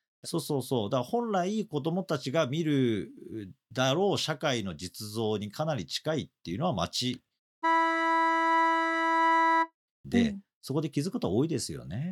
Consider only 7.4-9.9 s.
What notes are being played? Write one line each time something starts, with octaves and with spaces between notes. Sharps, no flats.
E4 B5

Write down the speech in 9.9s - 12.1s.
で、うんそこで気づくことは多いですよね。